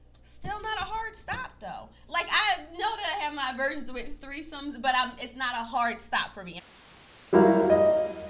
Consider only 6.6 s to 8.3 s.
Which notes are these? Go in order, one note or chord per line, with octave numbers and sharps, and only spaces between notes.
F#3 G3 E4 F#4 A#4 F5
D#5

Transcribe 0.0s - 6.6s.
Still not a hard stop though. Like I know that I have my aversions with threesomes, but I'm it's not a hard stop for me.